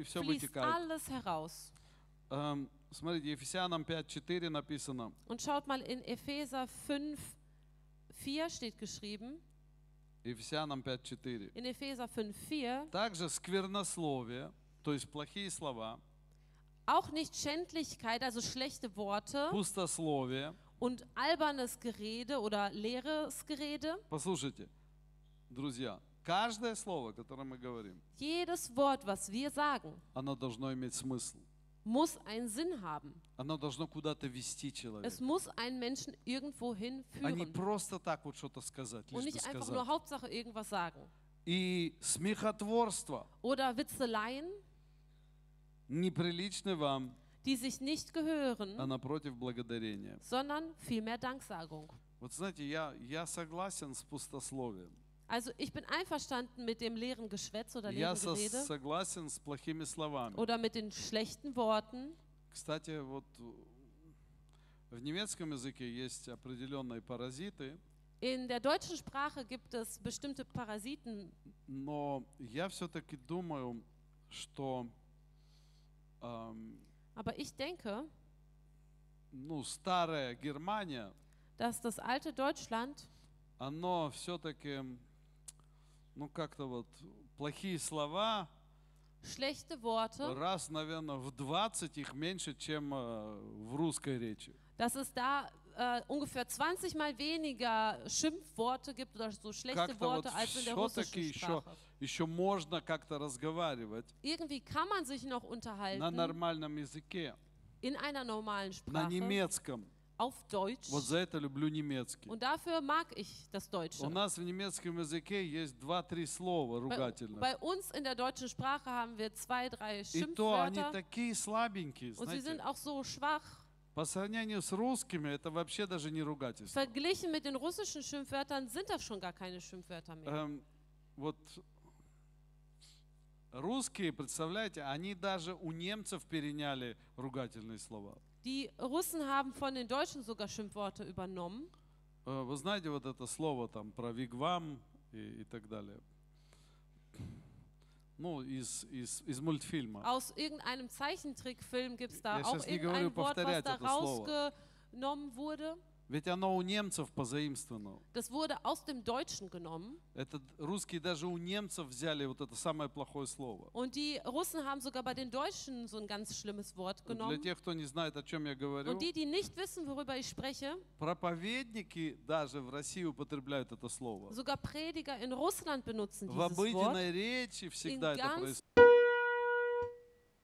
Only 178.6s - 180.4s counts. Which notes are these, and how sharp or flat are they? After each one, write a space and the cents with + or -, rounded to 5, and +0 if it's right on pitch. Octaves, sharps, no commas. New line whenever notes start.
B4 -45